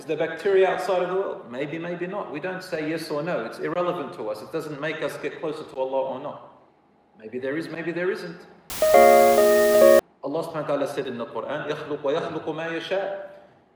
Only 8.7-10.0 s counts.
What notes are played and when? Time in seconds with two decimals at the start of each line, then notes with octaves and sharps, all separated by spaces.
8.82 D#5
8.94 A#3 F4 G#4 C#5 F5
9.37 A#3 F4 G#4 D#5
9.75 D#5
9.81 A#3 F4 G#4 C#5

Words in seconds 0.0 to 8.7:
Is there bacteria outside of the world? Maybe, maybe not. We don't say yes or no. It's irrelevant to us. It doesn't make us get closer to Allah or not. Maybe there is, maybe there isn't.